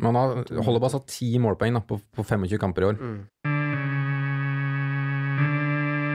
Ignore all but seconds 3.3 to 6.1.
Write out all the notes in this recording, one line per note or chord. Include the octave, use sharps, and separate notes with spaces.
D3
C#3
D3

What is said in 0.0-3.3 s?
Man har bare så ti målpoeng da, på, på 25 kamper i år.